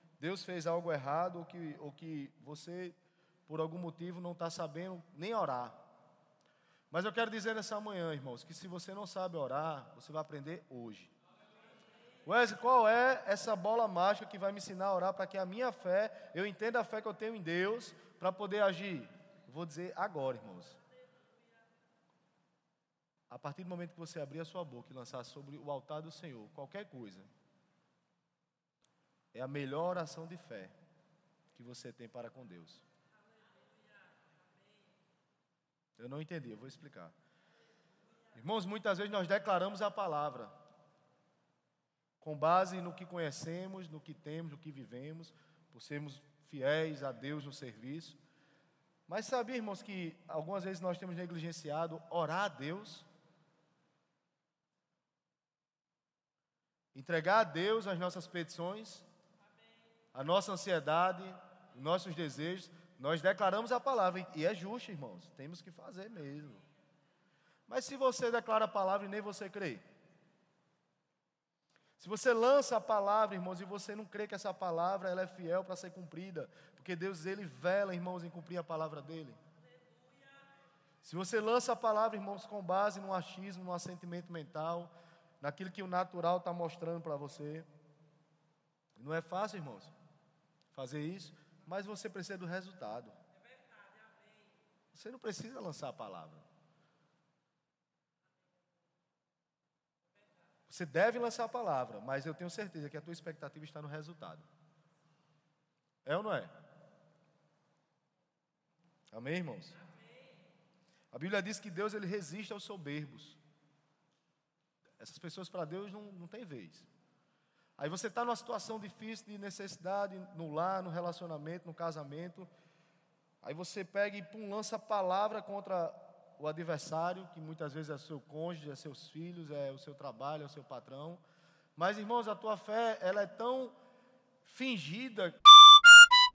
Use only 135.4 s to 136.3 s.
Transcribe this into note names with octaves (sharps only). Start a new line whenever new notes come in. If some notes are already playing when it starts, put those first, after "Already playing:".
D6
F6
B5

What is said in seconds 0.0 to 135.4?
Deus fez algo errado ou que, ou que você, por algum motivo, não está sabendo nem orar. Mas eu quero dizer nessa manhã, irmãos, que se você não sabe orar, você vai aprender hoje. Wesley, qual é essa bola mágica que vai me ensinar a orar para que a minha fé, eu entenda a fé que eu tenho em Deus, para poder agir? vou dizer agora, irmãos. A partir do momento que você abrir a sua boca e lançar sobre o altar do Senhor qualquer coisa, é a melhor oração de fé que você tem para com Deus. Eu não entendi, eu vou explicar. Irmãos, muitas vezes nós declaramos a palavra com base no que conhecemos, no que temos, no que vivemos, por sermos fiéis a Deus no serviço. Mas sabia, irmãos, que algumas vezes nós temos negligenciado orar a Deus? Entregar a Deus as nossas petições, a nossa ansiedade, os nossos desejos, nós declaramos a palavra, e é justo, irmãos, temos que fazer mesmo. Mas se você declara a palavra e nem você crê, se você lança a palavra, irmãos, e você não crê que essa palavra ela é fiel para ser cumprida, porque Deus ele vela, irmãos, em cumprir a palavra dele. Se você lança a palavra, irmãos, com base no achismo, no assentimento mental, naquilo que o natural está mostrando para você, não é fácil, irmãos, fazer isso mas você precisa do resultado. Você não precisa lançar a palavra. Você deve lançar a palavra, mas eu tenho certeza que a tua expectativa está no resultado. É ou não é? Amém, irmãos? A Bíblia diz que Deus ele resiste aos soberbos. Essas pessoas para Deus não, não tem vez. Aí você está numa situação difícil de necessidade no lar, no relacionamento, no casamento. Aí você pega e pum, lança a palavra contra o adversário, que muitas vezes é seu cônjuge, é seus filhos, é o seu trabalho, é o seu patrão. Mas, irmãos, a tua fé, ela é tão fingida